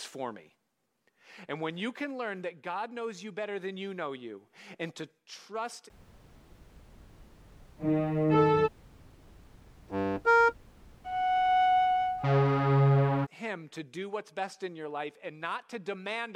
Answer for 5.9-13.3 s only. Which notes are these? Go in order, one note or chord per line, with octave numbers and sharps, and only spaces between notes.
D#3
A4
G2
A#4
F#5
C#3 G#4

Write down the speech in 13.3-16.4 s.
Him to do what's best in your life, and not to demand